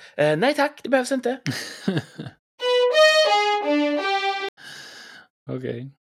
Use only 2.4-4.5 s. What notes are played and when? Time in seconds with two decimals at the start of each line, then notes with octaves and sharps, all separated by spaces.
2.61 B4
2.94 D#5
3.29 G#4
3.65 D4
4.01 G4